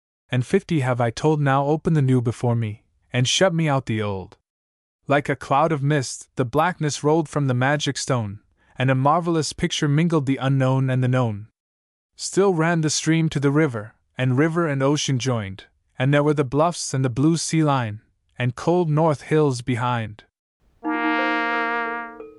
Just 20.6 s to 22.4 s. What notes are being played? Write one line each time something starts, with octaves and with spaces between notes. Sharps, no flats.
A#3 D#4
F4
D#4
C5
A#4
A4
A4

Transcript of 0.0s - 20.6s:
and fifty have I told now open the new before me, and shut me out the old. Like a cloud of mist, the blackness rolled from the magic stone, and a marvelous picture mingled the unknown and the known. Still ran the stream to the river, and river and ocean joined, and there were the bluffs and the blue sea line, and cold north hills behind.